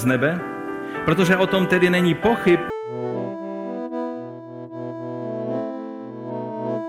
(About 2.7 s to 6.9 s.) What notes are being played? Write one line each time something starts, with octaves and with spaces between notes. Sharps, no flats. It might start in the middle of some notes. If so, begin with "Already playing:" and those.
Already playing: A4
B2
F#4
G3 E4
G3
B3
B3 E4
B2
B2
B2 E4
B2
A3
C4 E4
A3
B2
A3 D#4
B2
E4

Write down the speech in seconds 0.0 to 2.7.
nebe? Protože o tom tedy není pochyb,